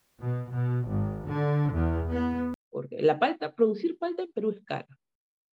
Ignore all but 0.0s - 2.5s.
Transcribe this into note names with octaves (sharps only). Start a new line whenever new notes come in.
B2
B2
G#1
D3
E2
B3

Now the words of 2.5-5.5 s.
porque la palta, producir palta en Perú es cara.